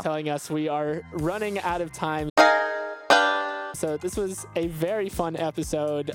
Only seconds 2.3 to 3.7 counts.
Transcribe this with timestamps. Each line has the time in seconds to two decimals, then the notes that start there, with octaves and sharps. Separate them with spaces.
2.37 D#4 G#4 A#4 F5 G#5
3.10 D4 G4 B4 F5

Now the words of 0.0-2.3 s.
telling us we are running out of time.